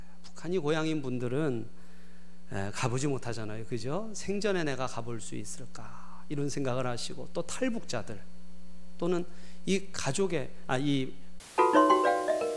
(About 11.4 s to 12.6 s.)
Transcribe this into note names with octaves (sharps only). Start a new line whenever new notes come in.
F4 F#4 A4 B4 F#5 A5
D#4 B4 C#5 E5 C6
F#4 G4 G5 C6
B4 D5 F5 G5
D#5 E5
A#4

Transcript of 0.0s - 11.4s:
북한이 고향인 분들은 예, 가보지 못하잖아요. 그죠? 생전에 내가 가볼 수 있을까? 이런 생각을 하시고 또 탈북자들 또는 이 가족의 아 이